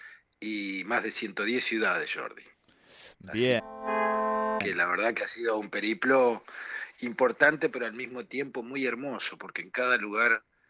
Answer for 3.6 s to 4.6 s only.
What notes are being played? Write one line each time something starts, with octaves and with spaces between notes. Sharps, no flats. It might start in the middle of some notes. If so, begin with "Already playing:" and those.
Already playing: A3 C4
G#4 G#5